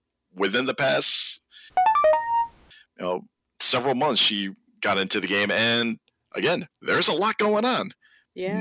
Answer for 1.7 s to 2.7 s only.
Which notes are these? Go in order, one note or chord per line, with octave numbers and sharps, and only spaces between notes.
F#5
A5
D6
D#5
A#5